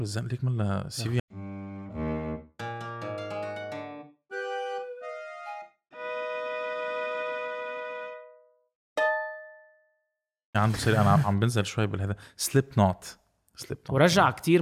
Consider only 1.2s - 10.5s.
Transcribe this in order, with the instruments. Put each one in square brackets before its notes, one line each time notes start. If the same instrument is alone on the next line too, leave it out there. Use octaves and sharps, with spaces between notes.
[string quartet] G2
D#2
[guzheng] A#2
A#3
G#2
F5
G#3
F#4
F#5
D3
[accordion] G4 G5 F#6 [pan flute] B4
[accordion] D#5 F5
[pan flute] G#5
[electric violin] B4 D#5
[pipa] D#5 A5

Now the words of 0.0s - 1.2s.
الزلمه ليك ملا CV